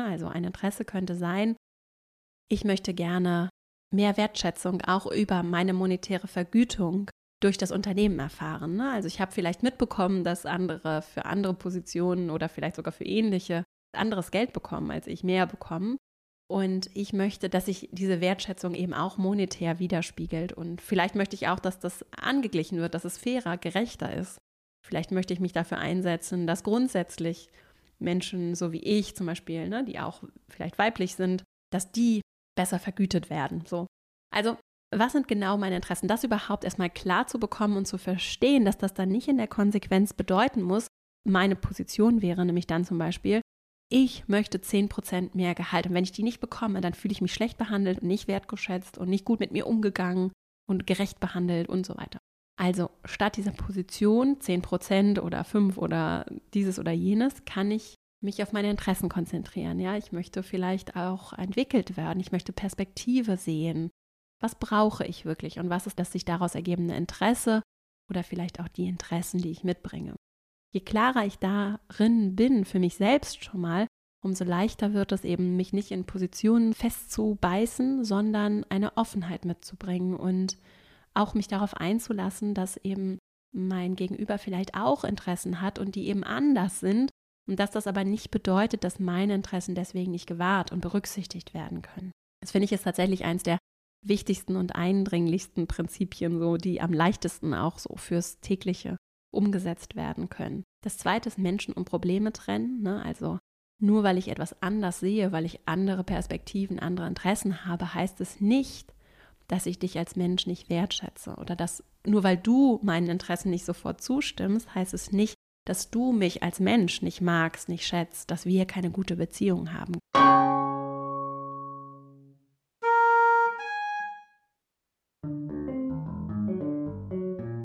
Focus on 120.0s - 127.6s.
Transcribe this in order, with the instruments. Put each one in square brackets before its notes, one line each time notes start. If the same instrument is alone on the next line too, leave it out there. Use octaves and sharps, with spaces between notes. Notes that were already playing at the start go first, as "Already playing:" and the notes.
[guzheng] C#3 G#4 G5 [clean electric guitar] C#5 [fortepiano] C#6
[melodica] A#4
G#5
[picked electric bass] D3
D2
C4
D#2
E1
G#2
F#3
D3
G1
F#3
A#2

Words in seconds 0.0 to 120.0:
Also, ein Interesse könnte sein, ich möchte gerne mehr Wertschätzung auch über meine monetäre Vergütung durch das Unternehmen erfahren. Ne? Also ich habe vielleicht mitbekommen, dass andere für andere Positionen oder vielleicht sogar für ähnliche anderes Geld bekommen, als ich mehr bekommen. Und ich möchte, dass sich diese Wertschätzung eben auch monetär widerspiegelt. Und vielleicht möchte ich auch, dass das angeglichen wird, dass es fairer, gerechter ist. Vielleicht möchte ich mich dafür einsetzen, dass grundsätzlich Menschen so wie ich zum Beispiel, ne, die auch vielleicht weiblich sind, dass die besser vergütet werden. So. Also was sind genau meine Interessen? Das überhaupt erstmal klar zu bekommen und zu verstehen, dass das dann nicht in der Konsequenz bedeuten muss. Meine Position wäre nämlich dann zum Beispiel, ich möchte 10% mehr Gehalt. Und wenn ich die nicht bekomme, dann fühle ich mich schlecht behandelt und nicht wertgeschätzt und nicht gut mit mir umgegangen und gerecht behandelt und so weiter. Also statt dieser Position 10% oder 5 oder dieses oder jenes, kann ich mich auf meine Interessen konzentrieren. Ja, ich möchte vielleicht auch entwickelt werden. Ich möchte Perspektive sehen was brauche ich wirklich und was ist das sich daraus ergebende Interesse oder vielleicht auch die Interessen, die ich mitbringe. Je klarer ich darin bin, für mich selbst schon mal, umso leichter wird es eben, mich nicht in Positionen festzubeißen, sondern eine Offenheit mitzubringen und auch mich darauf einzulassen, dass eben mein Gegenüber vielleicht auch Interessen hat und die eben anders sind und dass das aber nicht bedeutet, dass meine Interessen deswegen nicht gewahrt und berücksichtigt werden können. Das finde ich ist tatsächlich eins der wichtigsten und eindringlichsten Prinzipien, so die am leichtesten auch so fürs tägliche umgesetzt werden können. Das zweite ist Menschen und Probleme trennen. Ne? Also nur weil ich etwas anders sehe, weil ich andere Perspektiven, andere Interessen habe, heißt es nicht, dass ich dich als Mensch nicht wertschätze oder dass nur weil du meinen Interessen nicht sofort zustimmst, heißt es nicht, dass du mich als Mensch nicht magst, nicht schätzt, dass wir keine gute Beziehung haben